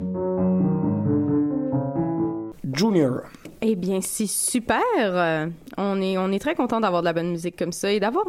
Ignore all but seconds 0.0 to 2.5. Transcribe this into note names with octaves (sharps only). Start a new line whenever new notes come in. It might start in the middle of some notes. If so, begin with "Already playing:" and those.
Already playing: F#2
F#3
F#2
D#3
G#2
D3
D3
C4
C#3
E3
A2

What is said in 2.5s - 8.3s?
Jr. Eh bien, c'est super. Euh, on est on est très content d'avoir de la bonne musique comme ça et d'avoir